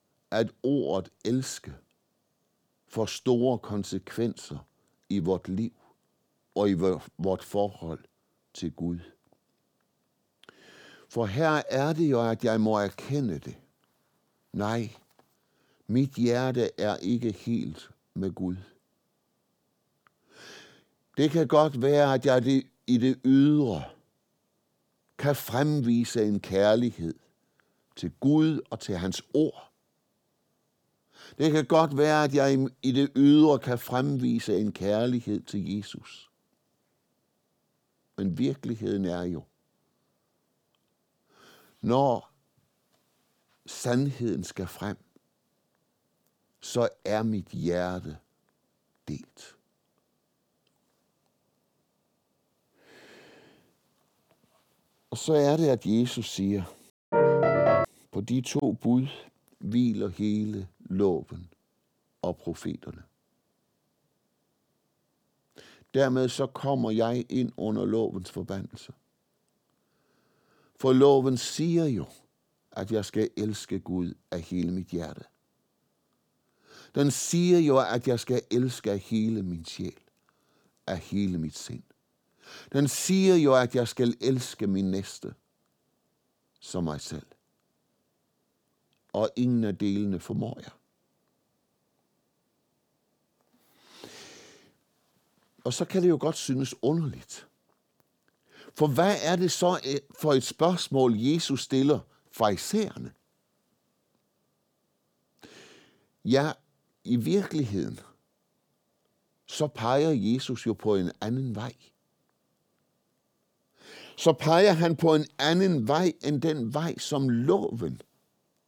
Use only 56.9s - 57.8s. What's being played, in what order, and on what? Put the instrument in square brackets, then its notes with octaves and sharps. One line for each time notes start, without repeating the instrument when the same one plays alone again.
[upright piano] C#3 F3 A#4 D5
E5
D5
C#5 E5